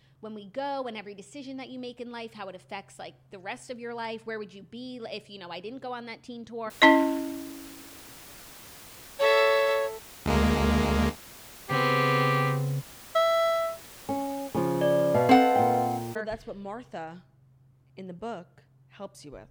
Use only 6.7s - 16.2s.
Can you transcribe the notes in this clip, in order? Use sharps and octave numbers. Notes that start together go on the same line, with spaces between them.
C#4 E4 D#5
A4 C#5 E5
D2 G#3 A#3
C#3 B3 C4 G4
E5
C#4
C#3 F3 F4
D5
B2 B4 D#5 F5
C4 A4 F#5
A#2 G5